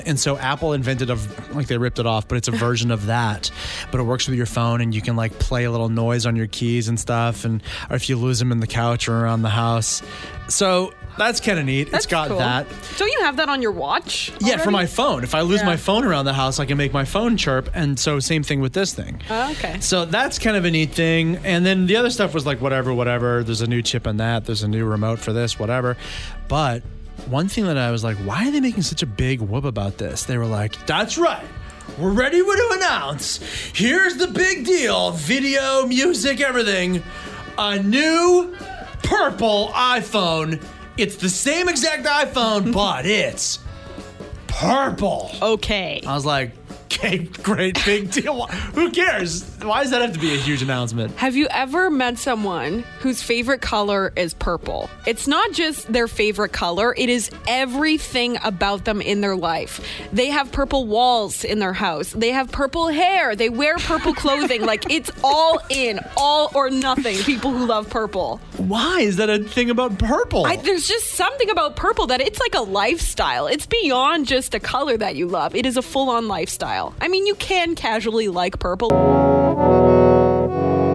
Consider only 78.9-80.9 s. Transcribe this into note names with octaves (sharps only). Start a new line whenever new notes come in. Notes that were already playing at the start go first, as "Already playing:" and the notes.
Already playing: E2 C#3 F#3
C#4
E4
E2 B2 F#3 D4
F#4
F#4
F#2 C#3 E3 F#4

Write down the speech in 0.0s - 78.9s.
And so Apple invented a like they ripped it off, but it's a version of that. But it works with your phone, and you can like play a little noise on your keys and stuff. And or if you lose them in the couch or around the house, so that's kind of neat. That's it's got cool. that. Don't you have that on your watch? Yeah, for my phone. If I lose Yeah. my phone around the house, I can make my phone chirp. And so, same thing with this thing. Oh, okay. So that's kind of a neat thing. And then the other stuff was like, whatever, whatever. There's a new chip in that. There's a new remote for this, whatever. But one thing that I was like, why are they making such a big whoop about this? They were like, that's right. We're ready to announce. Here's the big deal video, music, everything. A new purple iPhone. It's the same exact iPhone, but it's purple. Okay. I was like, okay, great, big deal. Who cares? Why does that have to be a huge announcement? Have you ever met someone whose favorite color is purple? It's not just their favorite color, it is everything about them in their life. They have purple walls in their house, they have purple hair, they wear purple clothing. like it's all in, all or nothing. People who love purple. Why is that a thing about purple? I, there's just something about purple that it's like a lifestyle. It's beyond just a color that you love. It is a full on lifestyle. I mean, you can casually like purple.